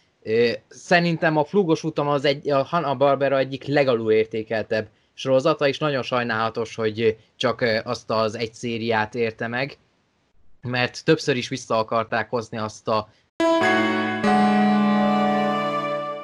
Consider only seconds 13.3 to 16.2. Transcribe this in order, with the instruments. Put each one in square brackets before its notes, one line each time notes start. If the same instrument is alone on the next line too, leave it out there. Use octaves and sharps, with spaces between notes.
[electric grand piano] E4
[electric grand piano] A2 G#6 C7 [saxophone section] D#4 E4 F#4
[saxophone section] D3 E4 D5 [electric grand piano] G#3 F#5